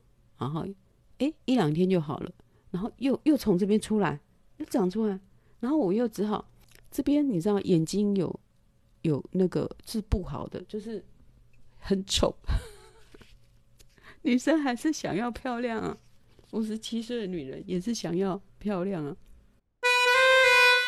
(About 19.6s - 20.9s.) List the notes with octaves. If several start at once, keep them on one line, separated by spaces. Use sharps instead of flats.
B4
B4
C5
B4